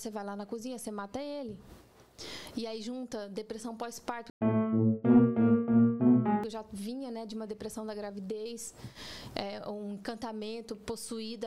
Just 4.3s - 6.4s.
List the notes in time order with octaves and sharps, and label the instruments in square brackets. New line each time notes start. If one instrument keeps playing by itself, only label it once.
[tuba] A2 [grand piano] A3
[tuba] A2
[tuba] B2 [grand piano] A#3
[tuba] A2 [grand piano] A#3
[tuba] A#2 [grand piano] A#3
[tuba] B2 [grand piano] A3
[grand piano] G#3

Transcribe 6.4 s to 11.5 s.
eu já vinha né, de uma depressão da gravidez, é, um encantamento possuído